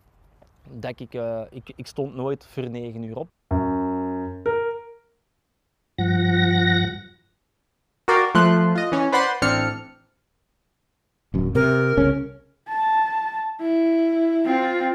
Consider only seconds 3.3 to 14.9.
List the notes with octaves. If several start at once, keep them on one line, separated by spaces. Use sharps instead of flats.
F#2
A#4
G2 F3 F#5 A#6
F#4 A#4 D5 F5 G5
F3 A3 C6 F#6
F4 D#5
E3 C#4
B4 C5 D5 F#5 B5 C6
A1 C4 D4 F6 C#7
D1 F#2
C3 A#4
C2 C#3 C#4
A5
E4
C4 F4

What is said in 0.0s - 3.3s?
dat ik, eh, ik, ik stond nooit voor 9 uur op.